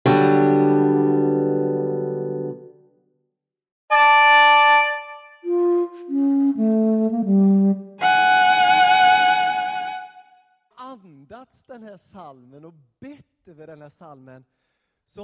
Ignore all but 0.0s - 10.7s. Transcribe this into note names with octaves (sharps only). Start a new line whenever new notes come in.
D3 F#3 G3 B3
D5 A5
F4
C#4
A3
A#3
G3
F#5 G#5